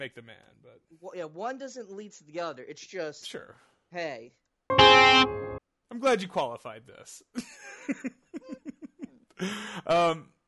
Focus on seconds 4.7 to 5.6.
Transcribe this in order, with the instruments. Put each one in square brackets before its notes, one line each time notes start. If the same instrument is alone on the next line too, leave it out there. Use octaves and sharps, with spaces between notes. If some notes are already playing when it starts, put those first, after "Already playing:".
Already playing: [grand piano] C5 C6 C#6
[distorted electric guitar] C4 [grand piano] G#4 G#5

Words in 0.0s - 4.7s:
make the man, but well, yeah, one doesn't lead to the other. It's just, sure. hey,